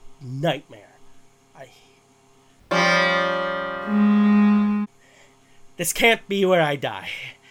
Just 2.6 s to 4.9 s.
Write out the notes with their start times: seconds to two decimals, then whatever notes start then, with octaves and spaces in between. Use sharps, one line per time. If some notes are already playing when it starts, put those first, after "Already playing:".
2.71 F3 G3 C#4
3.85 G#3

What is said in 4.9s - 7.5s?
This can't be where I die.